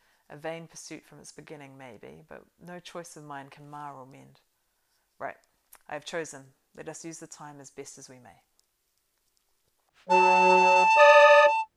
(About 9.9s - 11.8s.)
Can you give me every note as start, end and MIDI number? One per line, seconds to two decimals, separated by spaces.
10.09 10.83 54
10.09 11.60 81
10.97 11.46 74
10.97 11.46 87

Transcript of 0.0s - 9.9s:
A vain pursuit from its beginning, maybe, but no choice of mine can mar or mend. Right, I have chosen. Let us use the time as best as we may.